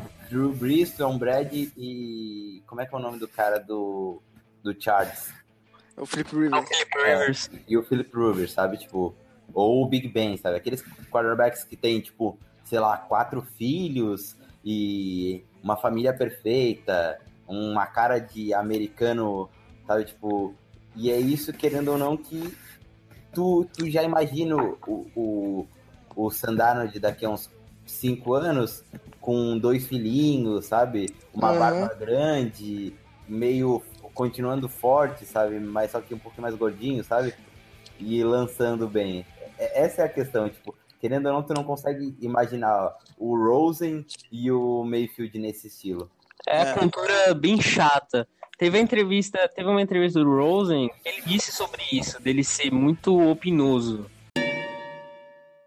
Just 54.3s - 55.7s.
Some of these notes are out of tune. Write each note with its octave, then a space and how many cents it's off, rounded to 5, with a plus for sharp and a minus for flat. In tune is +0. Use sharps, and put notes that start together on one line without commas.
D5 -25 A#5 +0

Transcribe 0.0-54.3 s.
Drew Brees, Tom Brady e como é que é o nome do cara do do Chargers? É o Flip Rivers. Rivers. e o Philip Rivers, sabe? Tipo, ou o Big Ben, sabe? Aqueles quarterbacks que tem, tipo, sei lá, quatro filhos e uma família perfeita, uma cara de americano, sabe? Tipo, e é isso, querendo ou não, que tu, tu já imagina o, o, o Sandano de daqui a uns cinco anos com dois filhinhos, sabe? Uma Uhum. barba grande, meio continuando forte, sabe? Mas só que um pouquinho mais gordinho, sabe? E lançando bem. É- Essa é a questão, tipo, querendo ou não, tu não consegue imaginar o Rosen e o Mayfield nesse estilo. É É. a cultura bem chata. Teve a entrevista, teve uma entrevista do Rosen, que ele disse sobre isso, dele ser muito opinoso.